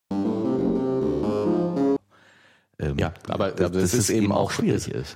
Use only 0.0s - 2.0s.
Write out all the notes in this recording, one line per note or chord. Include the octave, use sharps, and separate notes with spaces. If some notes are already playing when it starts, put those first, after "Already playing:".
G2
A2
C3
F#1
C3
D2
G#2
F3
C#3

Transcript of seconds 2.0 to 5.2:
Oh. Ähm, Ja, aber, das, aber das, das ist eben auch schwierig ist.